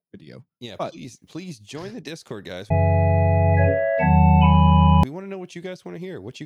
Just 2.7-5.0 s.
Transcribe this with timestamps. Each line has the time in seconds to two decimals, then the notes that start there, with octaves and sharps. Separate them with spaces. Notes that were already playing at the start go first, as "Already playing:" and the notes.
Already playing: F#2 C#3 E3 E5 G#5
3.58 C#5 E5
4.00 E2 D#3 F#3 F#5 A5
4.42 G#5 B5